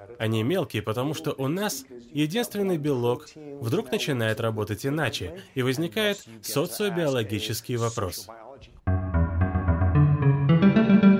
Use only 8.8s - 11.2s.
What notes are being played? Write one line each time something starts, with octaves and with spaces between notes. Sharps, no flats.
F#2
E2
F#2
F#2
E2
F#2
D3
C#3
E3
G3
A3
G3
G3